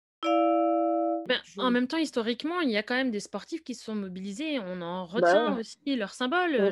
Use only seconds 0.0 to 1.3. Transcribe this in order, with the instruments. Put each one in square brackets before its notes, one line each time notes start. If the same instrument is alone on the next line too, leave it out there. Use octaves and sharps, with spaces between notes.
[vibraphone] E4 D5 F5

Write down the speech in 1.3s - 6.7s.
Ben, en même temps, historiquement, il y a quand même des sportifs qui se sont mobilisés. On en bah retient aussi leur symbole.